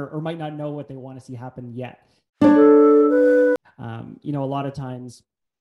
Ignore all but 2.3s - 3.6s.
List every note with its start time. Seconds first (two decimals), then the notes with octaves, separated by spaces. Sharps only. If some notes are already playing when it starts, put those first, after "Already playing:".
2.41 D4 C#5
2.56 A4
3.10 B4